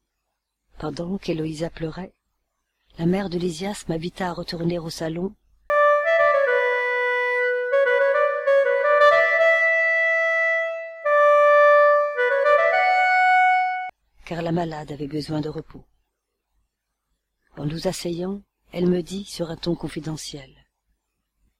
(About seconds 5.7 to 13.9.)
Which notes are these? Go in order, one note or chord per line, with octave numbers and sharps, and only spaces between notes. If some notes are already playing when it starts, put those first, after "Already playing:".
Already playing: D5
E5
D5
C#5
B4
C#5
B4
C#5
D5
C#5
B4
D5
D5
E5
E5
D5
B4
C#5
D5
E5
F#5